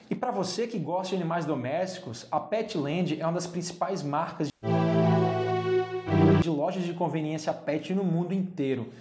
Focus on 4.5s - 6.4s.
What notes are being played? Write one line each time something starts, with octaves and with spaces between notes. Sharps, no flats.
A2 E3 E4 G4
F#4
F#4
G2 D#3 F#3 E4 G4